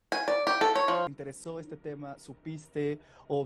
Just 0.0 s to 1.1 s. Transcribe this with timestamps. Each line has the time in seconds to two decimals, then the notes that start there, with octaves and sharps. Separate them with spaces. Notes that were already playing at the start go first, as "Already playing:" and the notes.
0.12 G#5
0.28 D5
0.47 G4
0.61 A4
0.75 C#5
0.88 F3